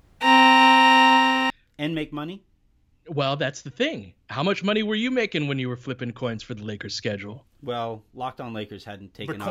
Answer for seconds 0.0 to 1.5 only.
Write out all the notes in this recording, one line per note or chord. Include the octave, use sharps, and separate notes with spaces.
C4 A#5